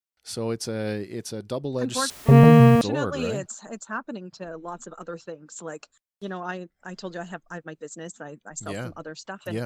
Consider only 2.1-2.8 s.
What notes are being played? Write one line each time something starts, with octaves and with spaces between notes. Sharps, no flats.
C#3 A#3
D#3
C3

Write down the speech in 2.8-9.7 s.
Unfortunately, Right? it's it's happening to lots of other things. Like you know, I I told you I have I have my business. I I sell Yeah. some other stuff, and, Yeah.